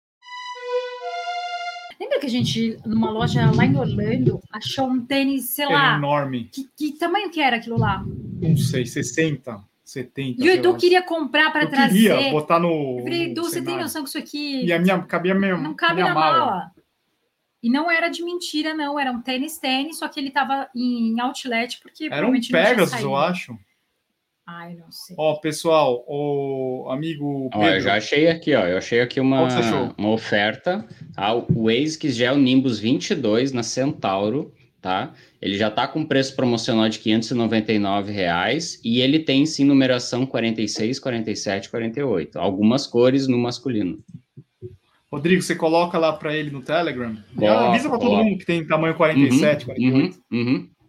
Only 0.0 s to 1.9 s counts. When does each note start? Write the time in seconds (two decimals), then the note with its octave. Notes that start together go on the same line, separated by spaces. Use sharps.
0.21 B5
0.54 B4
0.99 F5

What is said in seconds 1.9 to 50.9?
Lembra que a gente, numa loja lá em Orlando, achou um tênis, sei lá, enorme. que, que tamanho que era aquilo lá? Não sei, 60, 70. E o Edu queria comprar para trazer. queria botar no. Eu falei, Edu, no você tem cenário. noção que isso aqui E a minha cabia minha, não cabe minha na mala. E não era de mentira, não. Era um tênis tênis, só que ele tava em outlet, porque Era um Pegasus, eu acho. Ai, não sei. Ó, pessoal, o amigo Ó, Pedro. eu já achei aqui, ó. Eu achei aqui uma, uma oferta. Tá? O ASICS Gel Nimbus 22 na Centauro tá? Ele já está com preço promocional de 599 reais, e ele tem sim numeração 46, 47, 48. Algumas cores no masculino. Rodrigo, você coloca lá para ele no Telegram. Boa, avisa para todo mundo que tem tamanho 47, uhum, 48. Uhum, uhum,